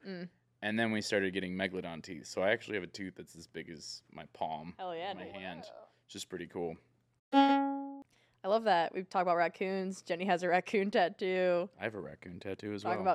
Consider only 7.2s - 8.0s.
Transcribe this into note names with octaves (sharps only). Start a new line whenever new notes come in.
C#4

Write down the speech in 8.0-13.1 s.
I love that. We've talked about raccoons. Jenny has a raccoon tattoo. I have a raccoon tattoo as Talking well.